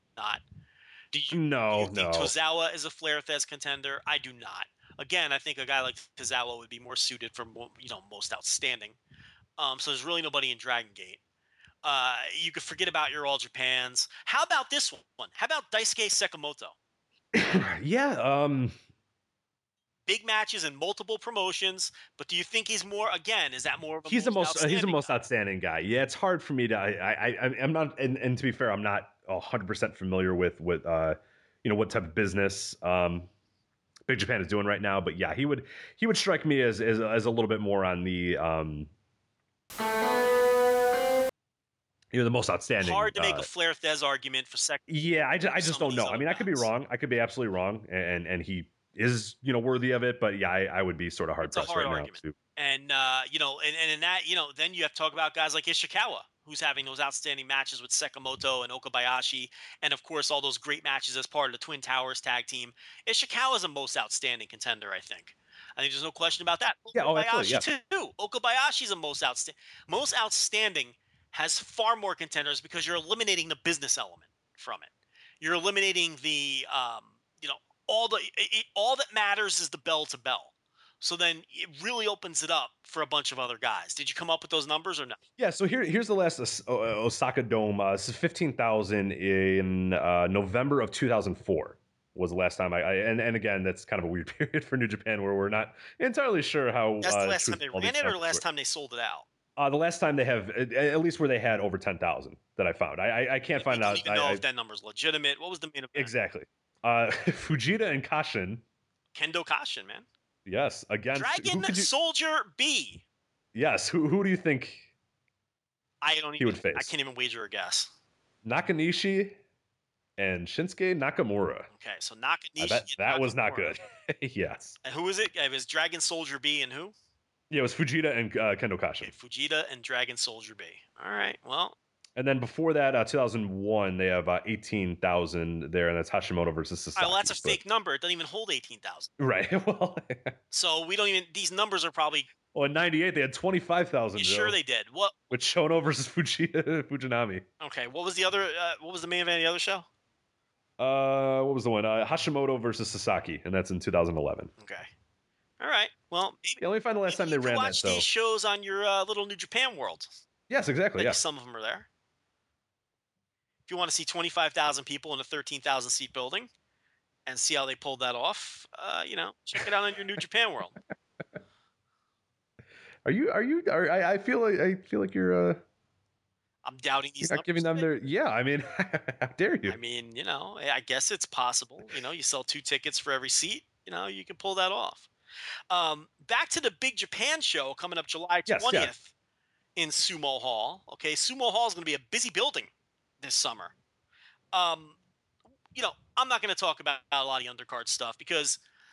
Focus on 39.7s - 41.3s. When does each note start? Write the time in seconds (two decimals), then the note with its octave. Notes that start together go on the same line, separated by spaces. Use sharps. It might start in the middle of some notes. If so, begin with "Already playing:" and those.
39.80 A3
40.02 B3
40.94 C4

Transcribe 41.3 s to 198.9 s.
you know, the most outstanding. It's hard to make uh, a Flair Thesz argument for second. Yeah, I just, I just don't know. I mean, I could be wrong. I could be absolutely wrong, and and he is you know worthy of it. But yeah, I, I would be sort of hard It's pressed hard right argument. now to. And uh, you know, and, and in that, you know, then you have to talk about guys like Ishikawa, who's having those outstanding matches with Sakamoto and Okabayashi, and of course all those great matches as part of the Twin Towers tag team. Ishikawa is the most outstanding contender, I think. I think there's no question about that. Yeah, oh, Okabayashi absolutely, too. Okabayashi's the most outstanding. Most outstanding has far more contenders because you're eliminating the business element from it. You're eliminating the, um, you know, all the it- all that matters is the bell to bell. So then it really opens it up for a bunch of other guys. Did you come up with those numbers or not? Yeah, so here here's the last O- Osaka Dome. Uh, this is fifteen thousand in uh, November of two thousand four. Was the last time I, I and, and again that's kind of a weird period for New Japan where we're not entirely sure how. That's uh, the last time they ran it, or the last were. time they sold it out. Uh, the last time they have, at, least where they had over ten thousand that I found. I I, I can't find out even I- know I- if that number's legitimate. What was the main event? exactly. Uh, Fujita and Kashin, Kendo Kashin, man. Yes, against Dragon you- Soldier B. Yes, who who do you think I don't He even. would face. I can't even wager a guess. Nakanishi and Shinsuke Nakamura? Okay, so Nakanishi. I bet and that was not good. yes. And who was it? It was Dragon Soldier B and who? Yeah, it was Fujita and uh, Kendo Okay, Fujita and Dragon Soldier B. All right. Well, And then before that, uh, 2001, they have uh, 18,000 there, and that's Hashimoto versus Sasaki. oh, well, that's a but- fake number. It doesn't even hold eighteen thousand. Right. Well, So we don't even. These numbers are probably. well, in 98, they had 25,000. You Joe, sure they did? What? With Chono versus Fujita, Fujinami. Okay. What was the other? Uh, what was the main event of the other show? Uh, what was the one? Uh, Hashimoto versus Sasaki, and that's in 2011. Okay. All right. Well, maybe, Yeah, let me find the last time they ran can that. watch these shows on your uh, little New Japan World. yes, exactly. Maybe Yeah. some of them are there. If you want to see 25,000 people in a 13,000 seat building and see how they pulled that off, uh, you know, check it out on your New Japan World. Are you? Are you? Are, I, I feel like I feel like you're. Uh, I'm doubting these. you're not giving them their. Yeah, I mean, how dare you? I mean, you know, I guess it's possible. You know, you sell two tickets for every seat. You know, you can pull that off. Um, back to the Big Japan show coming up July Yes, 20th yeah. in Sumo Hall. Okay, Sumo Hall is going to be a busy building this summer. Um, you know, I'm not going to talk about a lot of the undercard stuff because